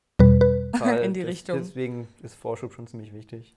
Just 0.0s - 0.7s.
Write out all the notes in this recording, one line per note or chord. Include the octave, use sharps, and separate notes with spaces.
E2 B2 G3 B4
B4